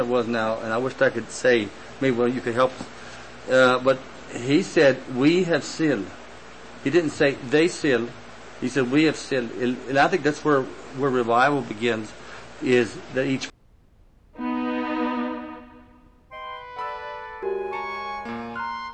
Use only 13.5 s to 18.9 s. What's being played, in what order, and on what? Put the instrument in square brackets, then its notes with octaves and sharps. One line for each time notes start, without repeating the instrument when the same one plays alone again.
[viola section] B3 D#4
[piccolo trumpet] B4 [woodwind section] D#5 G5 C6
[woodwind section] A4 D5 [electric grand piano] F#5 B5 E6
[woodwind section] F#2 G#3 G#5 [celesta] F#4 G4 A#4
[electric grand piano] A5 A#5 [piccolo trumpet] C#6 [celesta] C#7
[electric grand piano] A#2 A#3
[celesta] A#5 F#6 [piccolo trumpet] C6 [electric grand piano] F6